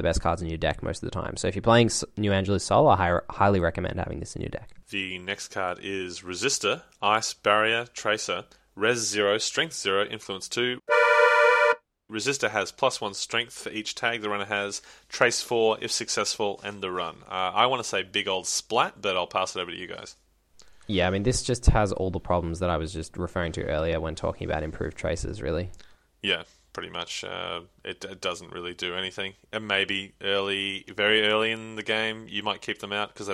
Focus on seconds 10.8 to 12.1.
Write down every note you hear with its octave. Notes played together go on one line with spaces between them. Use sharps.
A#4 B4 D5